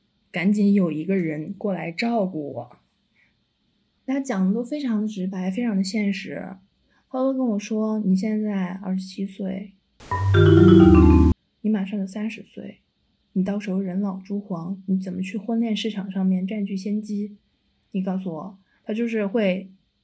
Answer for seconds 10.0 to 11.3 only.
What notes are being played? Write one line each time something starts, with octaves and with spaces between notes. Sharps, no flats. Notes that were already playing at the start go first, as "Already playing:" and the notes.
G2
D#3 F4 G4
E4 F#4
F#3 F4 G4
E4 F#4
D#2 D#4 F4
C4 D4
A3
C4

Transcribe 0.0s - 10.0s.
赶紧有一个人过来照顾我。他讲的都非常的直白，非常的现实。他都跟我说：“你现在二十七岁，